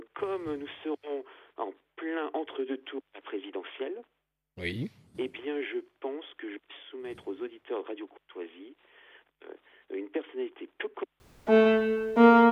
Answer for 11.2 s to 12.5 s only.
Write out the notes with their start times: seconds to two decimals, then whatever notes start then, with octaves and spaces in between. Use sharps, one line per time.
11.48 A3
12.17 A#3